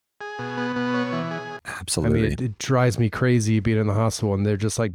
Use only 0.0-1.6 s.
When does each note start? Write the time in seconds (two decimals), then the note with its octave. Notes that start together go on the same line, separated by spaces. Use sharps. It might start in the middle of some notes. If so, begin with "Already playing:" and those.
0.21 G#4
0.39 B2
0.57 B3
0.76 B2
0.94 C#5
1.13 E3
1.31 G#4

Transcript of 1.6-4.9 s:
Absolutely. I mean, it, it, drives me crazy being in the hospital and they're just like,